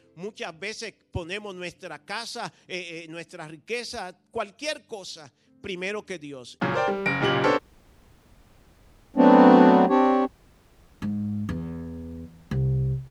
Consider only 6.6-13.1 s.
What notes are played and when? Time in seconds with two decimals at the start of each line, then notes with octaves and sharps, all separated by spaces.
6.61 F#2 A#2 C#3
6.74 A#4 C5 D5 G5
6.88 G3
7.06 F#1 A#6 D7
7.20 F#1 B1 A#2 G4 F#7
7.44 B3 D4 G4 A4 C5 C#5
9.16 F#3 A3 B3 C4 D4
9.89 C4 D4 G4 C#5
11.02 G#2
11.49 E2
12.51 C2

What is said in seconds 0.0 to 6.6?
Muchas veces ponemos nuestra casa, eh, nuestra riqueza, cualquier cosa primero que Dios.